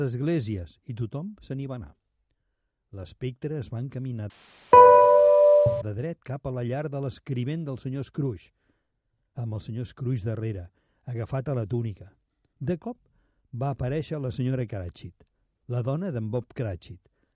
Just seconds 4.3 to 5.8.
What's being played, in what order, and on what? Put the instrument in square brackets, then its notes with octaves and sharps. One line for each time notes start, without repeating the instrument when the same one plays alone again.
[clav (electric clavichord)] B4 [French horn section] D5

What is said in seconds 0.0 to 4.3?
esglésies i tothom se n'hi va anar. L'espectre es va encaminar